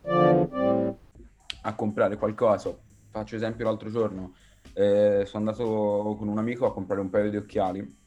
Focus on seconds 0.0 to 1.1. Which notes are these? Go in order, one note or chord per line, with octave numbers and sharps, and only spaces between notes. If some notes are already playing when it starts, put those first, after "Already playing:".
E2 D3 F3 D5
A2 G3 C4 D5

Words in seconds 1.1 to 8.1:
a comprare qualcosa, faccio esempio l'altro giorno, eh, sono andato con un amico a comprare un paio di occhiali,